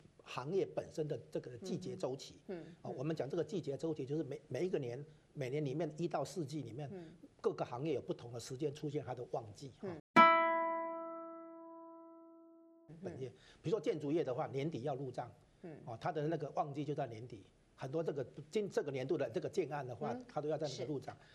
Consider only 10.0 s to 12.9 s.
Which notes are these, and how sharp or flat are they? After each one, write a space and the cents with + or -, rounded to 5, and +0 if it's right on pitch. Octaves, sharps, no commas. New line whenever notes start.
E4 +5